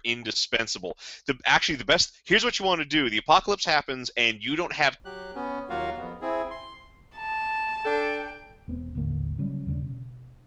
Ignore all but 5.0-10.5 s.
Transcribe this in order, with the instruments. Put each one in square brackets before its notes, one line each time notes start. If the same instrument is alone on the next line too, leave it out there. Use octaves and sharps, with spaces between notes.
[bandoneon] F#3 G4 F#6
B3 C#4
D#2 F#3 A#3 F4 F#4 F5
F2 B3
C4 E4 G#4
C6
[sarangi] A5
[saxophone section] D4 A4 [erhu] G5
[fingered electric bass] E1 B3 C4
D#1 A1 D3 A#3
C#3 F#3 G3 C#4
E2 C#3 D4
B2